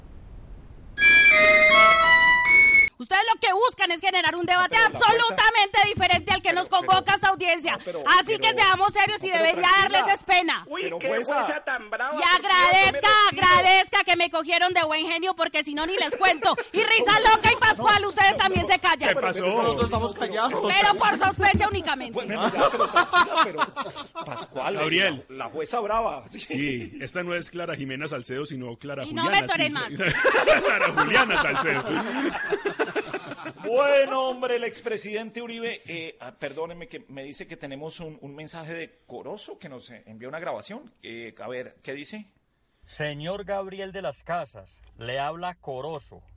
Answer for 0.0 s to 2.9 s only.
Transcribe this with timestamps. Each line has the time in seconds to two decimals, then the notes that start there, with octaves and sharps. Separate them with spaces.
0.99 G#6 D7
1.32 D#5 C7
1.71 E5 C#6
2.02 B5
2.47 C#7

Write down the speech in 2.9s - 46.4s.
Ustedes lo que buscan es generar un debate absolutamente diferente al que Pero- nos convoca pero- esta audiencia. no, pero- Así que seamos serios y debería darles es pena. Uy, Pero, qué jueza. tan brava. Y agradezca, agradezca que me cogieron de buen genio porque si no ni les cuento. Y Risa Loca y Pascual, ustedes también se callan. ¿Qué pasó? Nosotros estamos callados. Pero por sospecha únicamente. Bueno, ya, pero tranquila, pero... Pascual, Gabriel. La, jueza brava. Sí, esta no es Clara Jimena Salcedo, sino Clara Y no Juliana. me toren más. sí. Clara Juliana Salcedo. Bueno, hombre, el expresidente Uribe, eh, ah, perdónenme que me dice que tenemos un, un mensaje de Corozo que nos envió una grabación. Eh, a ver, ¿qué dice? Señor Gabriel de las Casas, le habla Corozo.